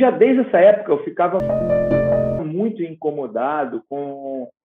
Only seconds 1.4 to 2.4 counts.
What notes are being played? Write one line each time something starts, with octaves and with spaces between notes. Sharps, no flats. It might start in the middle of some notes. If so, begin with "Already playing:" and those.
Already playing: F1 D5
D#5
F3
D5
F1 D5
D5
D#5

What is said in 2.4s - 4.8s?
muito incomodado com